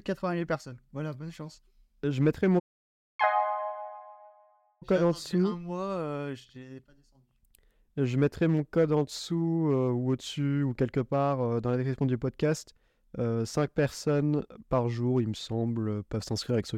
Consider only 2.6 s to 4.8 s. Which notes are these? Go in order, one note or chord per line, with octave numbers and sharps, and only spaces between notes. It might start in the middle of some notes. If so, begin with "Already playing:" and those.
D#5 F#5 G#5 C6